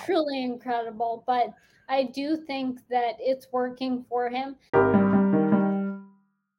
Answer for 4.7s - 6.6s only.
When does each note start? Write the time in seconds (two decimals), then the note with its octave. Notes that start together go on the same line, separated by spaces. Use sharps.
4.73 G#1 G4 A#4
4.94 G3
5.13 G3
5.33 D#3
5.52 G3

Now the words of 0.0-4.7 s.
truly incredible. But I do think that it's working for him.